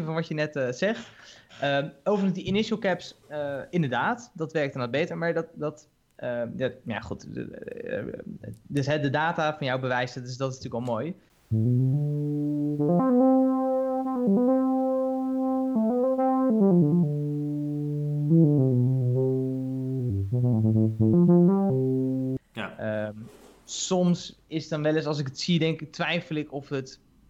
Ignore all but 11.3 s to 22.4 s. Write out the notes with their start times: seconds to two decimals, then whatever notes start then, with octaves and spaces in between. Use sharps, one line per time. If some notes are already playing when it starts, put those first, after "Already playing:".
11.51 A2
11.65 B2
11.79 C3
11.93 D3
12.79 D3
12.89 F3
12.99 C4
13.10 B3
13.20 C4
14.05 C4
14.16 B3
14.27 G3
14.37 B3
14.48 C4
15.75 A3
15.90 B3
16.03 C4
16.18 C4
16.50 A3
16.60 G3
16.71 F3
16.82 D3
16.92 F3
17.03 D3
18.30 E3
18.44 D3
18.58 C3
18.72 B2
18.87 C3
19.01 B2
19.15 C3
20.00 B2
20.10 G2
20.32 B2
20.42 B2
20.53 A2
20.63 A2
20.74 A2
20.99 A2
21.13 F3
21.27 F3
21.48 G3
21.70 C3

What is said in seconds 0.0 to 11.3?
van wat je net uh, zegt. Uh, overigens, die initial caps, uh, inderdaad, dat werkt dan wat beter, maar dat, dat uh, ja, ja, goed. Dus hè, de data van jou bewijst het, dus dat is natuurlijk al mooi.